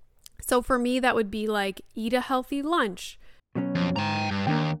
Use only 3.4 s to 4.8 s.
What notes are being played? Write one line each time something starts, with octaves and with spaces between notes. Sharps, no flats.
B2 F#3 C#4
F2
G#2 G5 A#5
G2
D#2 A#3 D4 G5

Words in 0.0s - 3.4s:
So for me, that would be like eat a healthy lunch,